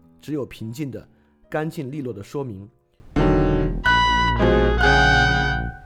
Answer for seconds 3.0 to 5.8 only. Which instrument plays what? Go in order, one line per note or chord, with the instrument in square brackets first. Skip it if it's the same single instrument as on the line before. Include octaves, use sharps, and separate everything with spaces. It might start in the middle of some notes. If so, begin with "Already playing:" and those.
[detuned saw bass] E1 [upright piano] D3 D#3 F#3
[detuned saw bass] A#1 [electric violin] B5 [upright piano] F#6
[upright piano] B2 F3 G#3 [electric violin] G#4
[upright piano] C#3 G#4 F#6 [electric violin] F#5 G5